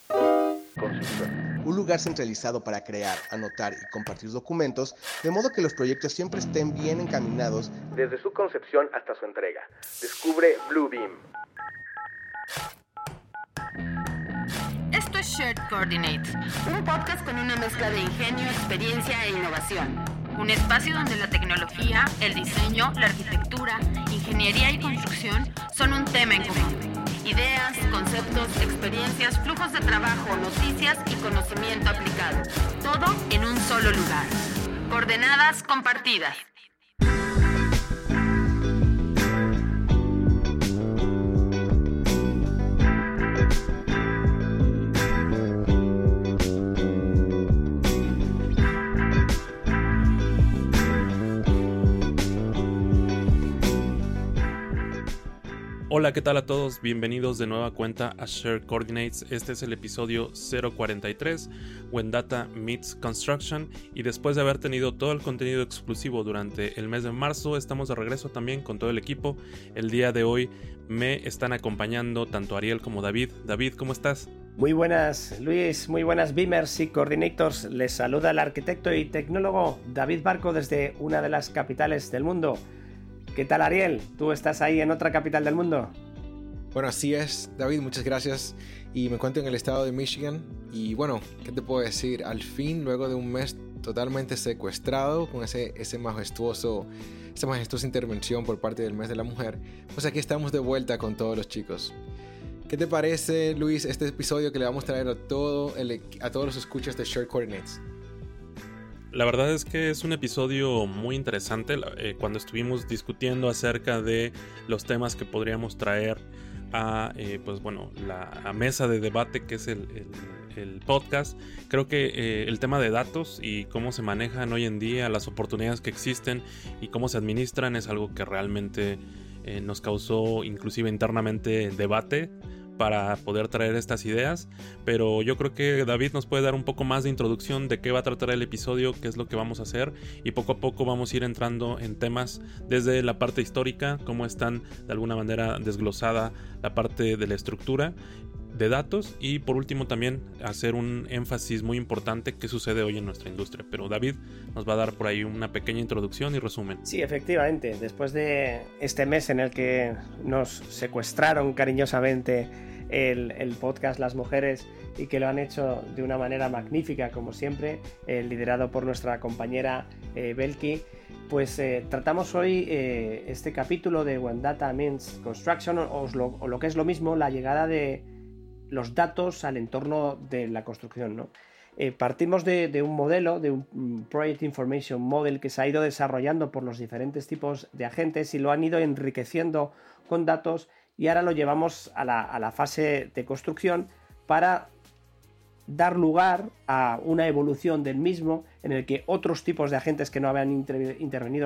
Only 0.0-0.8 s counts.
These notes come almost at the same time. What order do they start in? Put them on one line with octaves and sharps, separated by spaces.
D#5 G4 B4 D#4 F5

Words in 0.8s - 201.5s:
construcción. Un lugar centralizado para crear, anotar y compartir documentos, de modo que los proyectos siempre estén bien encaminados desde su concepción hasta su entrega. Descubre Bluebeam. Shared Coordinates, un podcast con una mezcla de ingenio, experiencia e innovación. Un espacio donde la tecnología, el diseño, la arquitectura, ingeniería y construcción son un tema en común. Ideas, conceptos, experiencias, flujos de trabajo, noticias y conocimiento aplicado. Todo en un solo lugar. Coordenadas compartidas. Hola, ¿qué tal a todos? Bienvenidos de nueva cuenta a Share Coordinates. Este es el episodio 043, When Data Meets Construction. Y después de haber tenido todo el contenido exclusivo durante el mes de marzo, estamos de regreso también con todo el equipo. El día de hoy me están acompañando tanto Ariel como David. David, ¿cómo estás? Muy buenas, Luis, muy buenas Beamers y Coordinators. Les saluda el arquitecto y tecnólogo David Barco desde una de las capitales del mundo. ¿Qué tal Ariel? ¿Tú estás ahí en otra capital del mundo? Bueno, así es, David, muchas gracias. Y me encuentro en el estado de Michigan. Y bueno, ¿qué te puedo decir? Al fin, luego de un mes totalmente secuestrado con ese, ese majestuoso, esa majestuosa intervención por parte del mes de la mujer, pues aquí estamos de vuelta con todos los chicos. ¿Qué te parece, Luis, este episodio que le vamos a traer a, todo a todos los escuchas de Share Coordinates? La verdad es que es un episodio muy interesante eh, cuando estuvimos discutiendo acerca de los temas que podríamos traer a eh, pues bueno la mesa de debate que es el, podcast. Creo que eh, el tema de datos y cómo se manejan hoy en día las oportunidades que existen y cómo se administran es algo que realmente nos causó inclusive internamente debate para poder traer estas ideas, pero yo creo que David nos puede dar un poco más de introducción de qué va a tratar el episodio, qué es lo que vamos a hacer y poco a poco vamos a ir entrando en temas desde la parte histórica, cómo están de alguna manera desglosada la parte de la estructura de datos y por último también hacer un énfasis muy importante que sucede hoy en nuestra industria. Pero David nos va a dar por ahí una pequeña introducción y resumen. Sí, efectivamente, después de este mes en el que nos secuestraron cariñosamente el, podcast Las Mujeres y que lo han hecho de una manera magnífica, como siempre, eh, liderado por nuestra compañera eh, Belki. Pues eh, tratamos hoy este capítulo de When Data Means Construction, o, lo, que es lo mismo, la llegada de los datos al entorno de la construcción. partimos de, un modelo, de un mm, Project Information Model que se ha ido desarrollando por los diferentes tipos de agentes y lo han ido enriqueciendo con datos y ahora lo llevamos a la, fase de construcción para dar lugar a una evolución del mismo en el que otros tipos de agentes que no habían intervenido